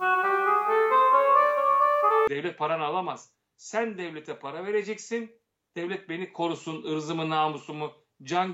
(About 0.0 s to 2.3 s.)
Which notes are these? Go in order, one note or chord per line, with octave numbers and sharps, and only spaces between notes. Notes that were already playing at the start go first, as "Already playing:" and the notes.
F#4
F#4
G4
G#4
A4
C5
C#5
D5
C#5
D5
G#4
A4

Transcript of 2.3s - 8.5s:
devlet paranı alamaz. Sen devlete para vereceksin. Devlet beni korusun, ırzımı, namusumu, can